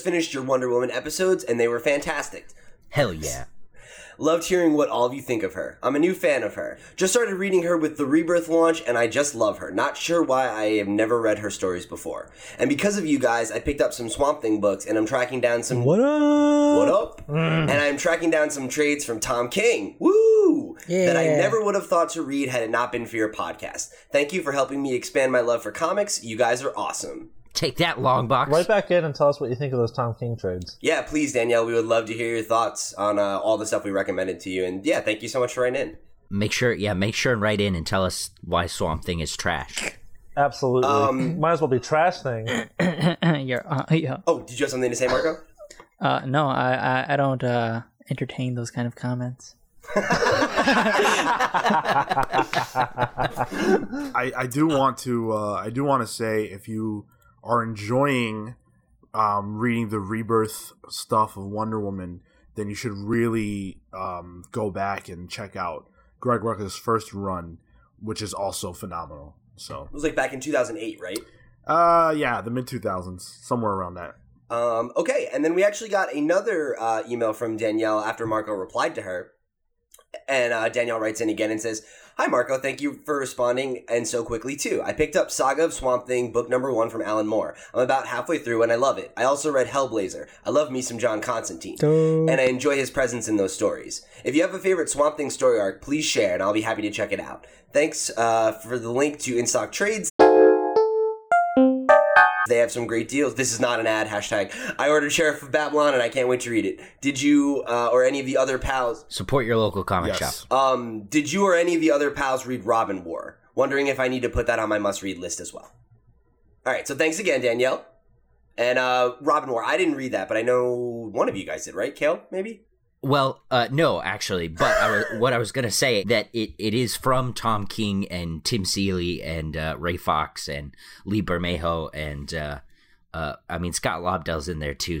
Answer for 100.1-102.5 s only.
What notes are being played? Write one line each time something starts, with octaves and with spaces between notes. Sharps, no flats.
D#4 F#4 A4 C5 F5 G#5
A4
F5
C4
D5 D#5 G5 A5
F#5 G#5 A5 C#6 D#6 G6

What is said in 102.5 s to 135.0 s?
They have some great deals. This is not an ad. Hashtag. I ordered Sheriff of Babylon and I can't wait to read it. Did you uh, or any of the other pals Support your local comic Yes. shop. um, did you or any of the other pals read Robin War? Wondering if I need to put that on my must read list as well. All right, so thanks again, Danielle. And uh, Robin War, I didn't read that, but I know one of you guys did, right? Cale, maybe? Well, uh, no, actually, but I was, what I was going to say that it, it is from Tom King and Tim Seeley and uh, Ray Fawkes and Lee Bermejo and uh, uh, I mean Scott Lobdell's in there too.